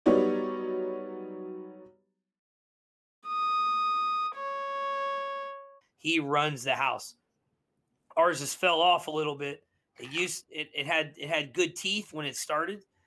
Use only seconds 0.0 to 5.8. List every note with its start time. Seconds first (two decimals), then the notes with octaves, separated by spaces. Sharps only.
0.06 F#3 G3 B3 D#4 C#5 D5
3.27 D#6
4.36 C#5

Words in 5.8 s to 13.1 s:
he runs the house. Ours just fell off a little bit. It used it, it had it had good teeth when it started,